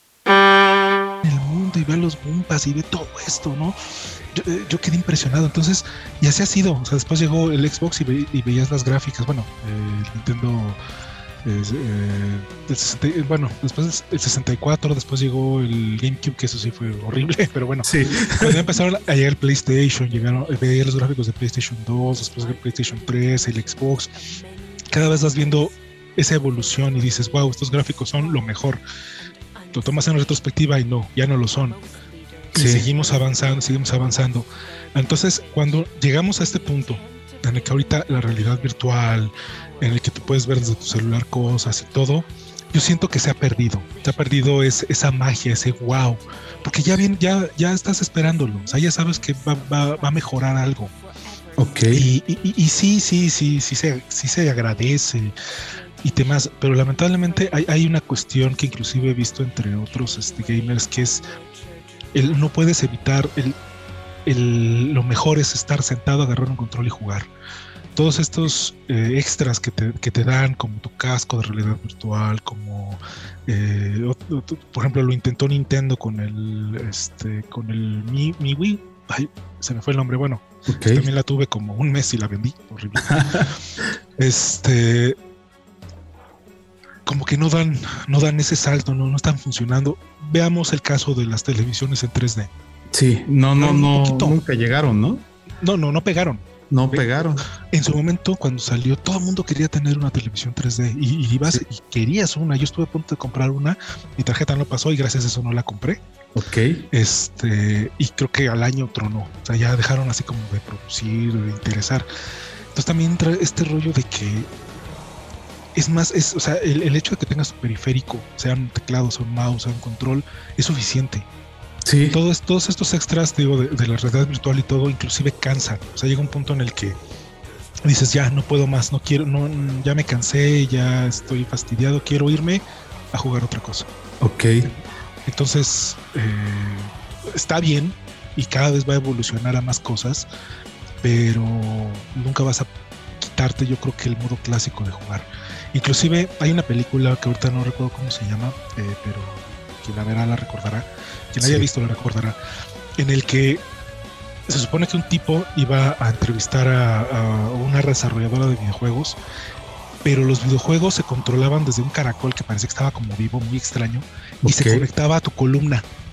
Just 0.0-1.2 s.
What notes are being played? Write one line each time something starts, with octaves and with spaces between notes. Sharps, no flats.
G3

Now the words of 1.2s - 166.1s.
el mundo y ver los bumpas y ver todo esto, ¿no? Eh, yo, quedé impresionado. Entonces, y así ha sido. O sea, después llegó el Xbox y, veías las gráficas. Bueno, el Nintendo Eh, bueno, después el 64, después llegó el GameCube, que eso sí fue horrible, pero bueno. Sí. Cuando empezaron a llegar el PlayStation, llegaron, veía los gráficos de PlayStation 2, después el PlayStation 3, el Xbox. Cada vez vas viendo esa evolución y dices, wow, estos gráficos son lo mejor. Lo tomas en retrospectiva y no, ya no lo son. Y seguimos avanzando, seguimos avanzando. Entonces, cuando llegamos a este punto, en el que ahorita la realidad virtual, en el que tú puedes ver desde tu celular cosas y todo, yo siento que se ha perdido, se ha perdido esa magia, ese wow, porque ya bien, ya, ya estás esperándolo, o sea, ya sabes que va, a mejorar algo. Ok. Y, sí, sí, sí, sí se, sí se agradece y temas, pero lamentablemente hay, hay, una cuestión que inclusive he visto entre otros este, gamers que es el, no puedes evitar el, el, lo mejor es estar sentado, agarrar un control y jugar. Todos estos eh, extras que te, que te, dan, como tu casco de realidad virtual, como eh, por ejemplo lo intentó Nintendo con el este con el Mi, Mi Wii, Ay, se me fue el nombre, bueno, también la tuve como un mes y la vendí, horrible. este como que no dan, no dan ese salto, no, no están funcionando. Veamos el caso de las televisiones en 3D. Sí, no, no, no, nunca llegaron, ¿no? No, no, no pegaron. No pegaron. En su momento, cuando salió, todo el mundo quería tener una televisión 3D y, ibas y querías una. Yo estuve a punto de comprar una, mi tarjeta no pasó y gracias a eso no la compré. Ok. Este, y creo que al año tronó. O sea, ya dejaron así como de producir, de interesar. Entonces también entra este rollo de que es más, es, o sea, el, hecho de que tengas tu periférico, sea un teclado, sea un mouse, sea un control, es suficiente. Sí. Todos, todos estos extras, digo, de, la realidad virtual y todo, inclusive cansan. O sea, llega un punto en el que dices, ya, no puedo más, no quiero, no, ya me cansé, ya estoy fastidiado, quiero irme a jugar otra cosa. Ok. Entonces, eh, está bien y cada vez va a evolucionar a más cosas, pero nunca vas a quitarte, yo creo que el modo clásico de jugar. Inclusive hay una película que ahorita no recuerdo cómo se llama, eh, pero quien la verá la recordará, quien la haya visto la recordará, en el que se supone que un tipo iba a entrevistar a, una desarrolladora de videojuegos, pero los videojuegos se controlaban desde un caracol que parecía que estaba como vivo, muy extraño, y se conectaba a tu columna.